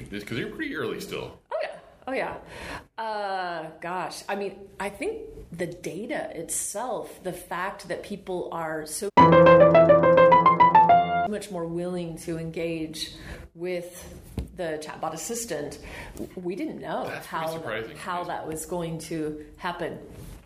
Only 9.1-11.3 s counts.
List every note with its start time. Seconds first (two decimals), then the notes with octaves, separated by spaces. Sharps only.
9.17 F2 E3 B5
9.32 C5
9.46 C5
9.60 D5
9.75 E5
9.89 D5
10.03 C5
10.17 C5
10.32 B5
10.46 C6
10.60 B5
10.75 A5
10.89 F5